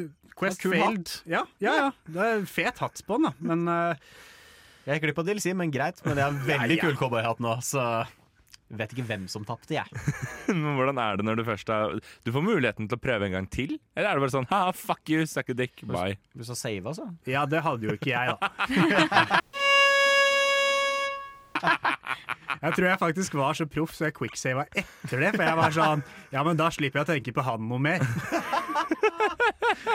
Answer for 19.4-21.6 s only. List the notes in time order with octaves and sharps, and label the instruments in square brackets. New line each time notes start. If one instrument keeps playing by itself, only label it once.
[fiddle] C#5